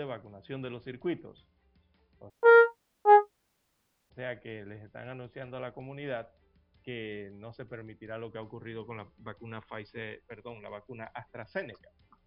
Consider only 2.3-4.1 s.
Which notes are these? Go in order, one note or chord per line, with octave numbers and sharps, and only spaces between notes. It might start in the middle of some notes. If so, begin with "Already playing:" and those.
A#4
G#4